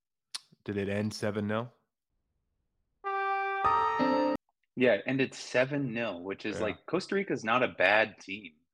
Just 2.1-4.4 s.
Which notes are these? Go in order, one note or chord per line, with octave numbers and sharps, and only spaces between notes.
G4
A4 A#5 D#6
C4 D4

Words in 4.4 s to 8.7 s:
Yeah, it ended seven 0 which is Yeah. like Costa Rica's not a bad team.